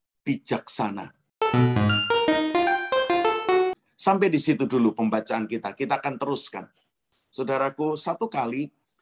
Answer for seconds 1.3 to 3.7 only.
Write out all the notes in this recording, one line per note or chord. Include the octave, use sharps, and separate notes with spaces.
A4
B2
G#2
F6
A#4
D#4
F4
G5
C5
F4
A4
F#4